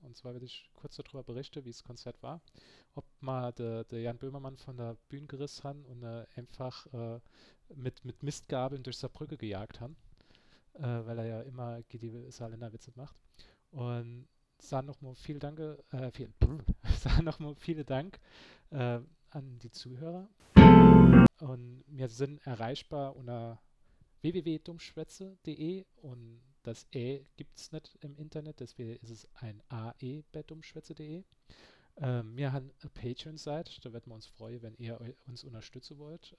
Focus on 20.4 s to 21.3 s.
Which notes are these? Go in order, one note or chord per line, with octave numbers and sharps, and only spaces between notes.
C2 F3 G#3 B3 A4
F#3 A#3 C4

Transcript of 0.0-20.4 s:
Und zwar werde ich kurz darüber berichten, wie das Konzert war. Ob mal der, der Jan Böhmermann von der Bühne gerissen hat und äh, einfach äh, mit, mit Mistgabeln durch Saarbrücke gejagt hat, äh, weil er ja immer die Saarländer Witze macht. Und sagen nochmal viel Danke, äh, viel, sagen nochmal vielen Dank äh, an die Zuhörer.